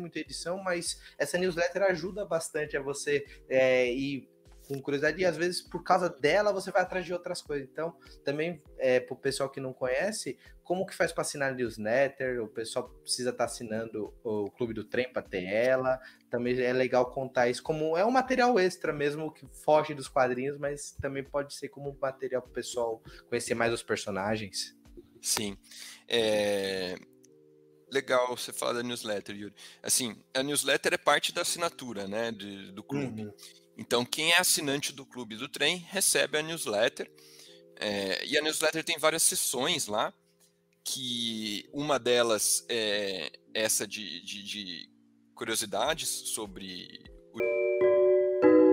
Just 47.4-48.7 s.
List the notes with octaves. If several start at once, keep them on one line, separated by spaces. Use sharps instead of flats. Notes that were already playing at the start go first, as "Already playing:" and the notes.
Already playing: F#4 A#4 D5 D7
F#4 D5
D#4 F#4 B4